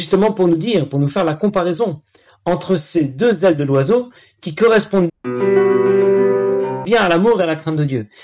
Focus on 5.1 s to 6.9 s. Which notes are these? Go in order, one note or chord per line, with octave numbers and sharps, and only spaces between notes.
B2
G3
F#4
B2
G3
G3
B3
G3
C4
C3